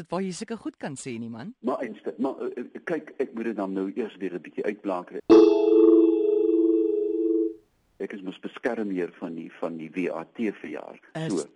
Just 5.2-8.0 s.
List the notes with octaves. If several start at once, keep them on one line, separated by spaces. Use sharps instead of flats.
E4 F4 G#4 A4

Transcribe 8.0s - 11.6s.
Ek is mos beskermheer van die van die WAT verjaar. So,